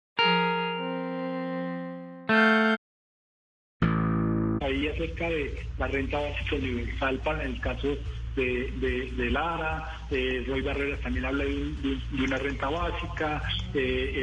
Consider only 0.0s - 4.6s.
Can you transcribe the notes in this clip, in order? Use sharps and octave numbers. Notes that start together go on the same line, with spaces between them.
F3 G#4 A#4
F3 C4
A3 F5 F#5 G6
A1 A2 E3